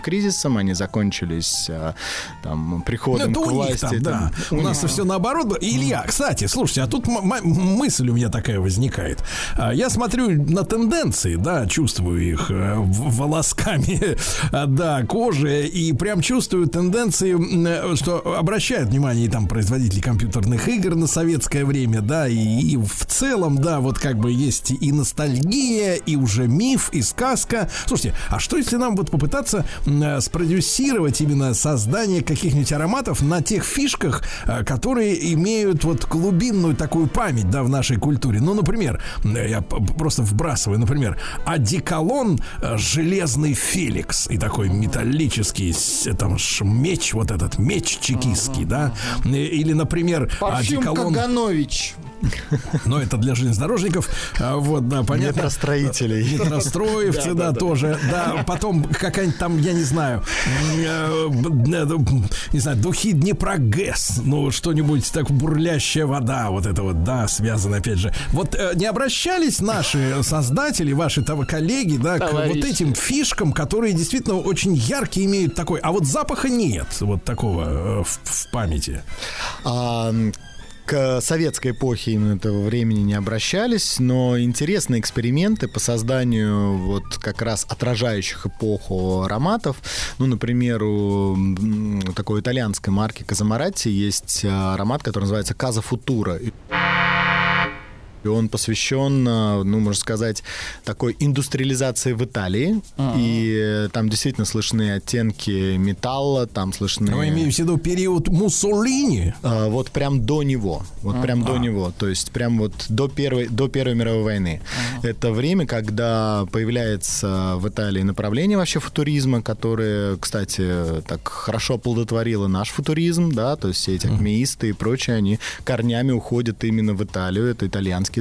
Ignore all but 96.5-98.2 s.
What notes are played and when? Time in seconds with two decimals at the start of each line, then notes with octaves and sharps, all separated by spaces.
96.71 G2 C#3 F3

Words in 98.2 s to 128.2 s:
он посвящен, а, ну, можно сказать, такой индустриализации в Италии, и э, там действительно слышны оттенки металла, там слышны... Я имею в виду период Муссолини. А, вот прям до него. Вот прям до него. То есть прям вот до Первой, до Первой мировой войны. Это время, когда появляется в Италии направление вообще футуризма, которое, кстати, так хорошо оплодотворило наш футуризм, да, то есть все эти акмеисты и прочее, они корнями уходят именно в Италию. Это итальянский